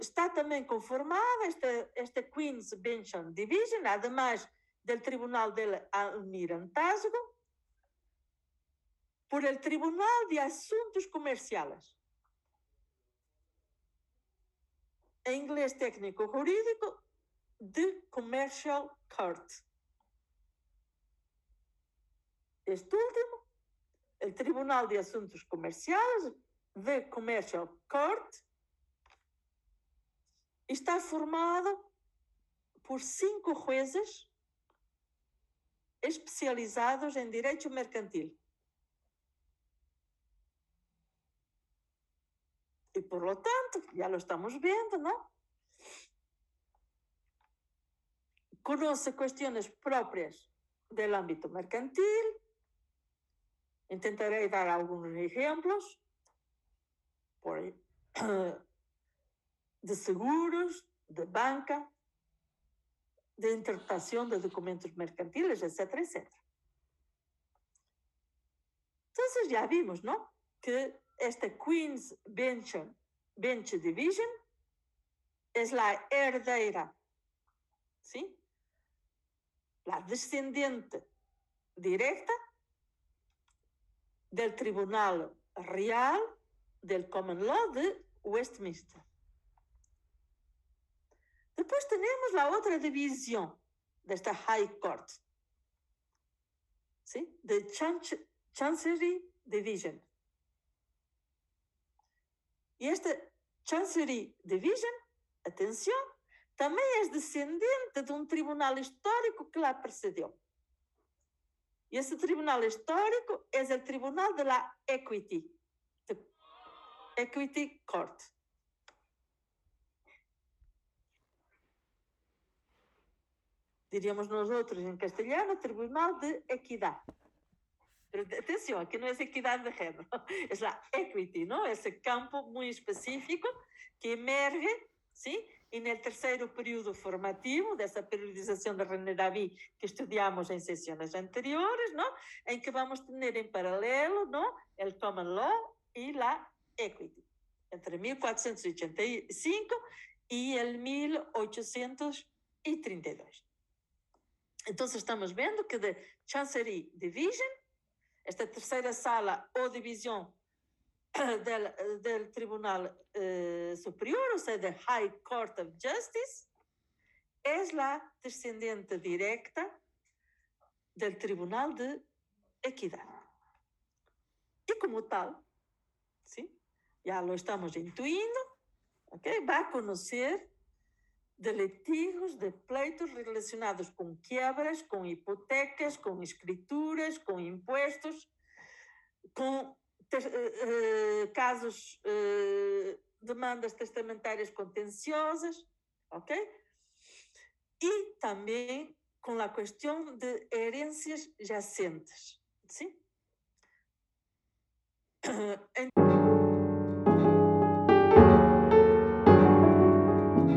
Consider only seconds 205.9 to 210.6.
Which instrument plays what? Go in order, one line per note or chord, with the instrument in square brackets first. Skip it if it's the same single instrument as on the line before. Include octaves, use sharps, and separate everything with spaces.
[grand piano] G2 D#3 F#3 G#4
A4
G2 E3 G#4
G#4
G#4
G4
A4
D#2 D#3 F#3 G#4
A4
G2 D#3 F#3 G#4
F#4
E4
F#4
G#4
C#3 E3